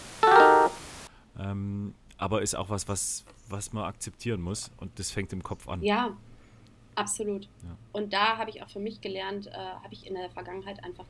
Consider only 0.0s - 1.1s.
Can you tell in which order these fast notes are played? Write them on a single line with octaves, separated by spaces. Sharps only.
A4 F#4 G4 A#4 D#4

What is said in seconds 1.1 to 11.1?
Ähm, aber ist auch was, was, was man akzeptieren muss und das fängt im Kopf an. Ja, absolut. Ja. Und da habe ich auch für mich gelernt, äh, habe ich in der Vergangenheit einfach